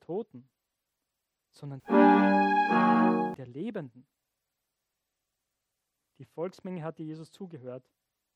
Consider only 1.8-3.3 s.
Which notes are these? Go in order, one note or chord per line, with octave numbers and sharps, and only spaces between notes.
G3 A#3 D4 G#5
D#3 F#3 A#3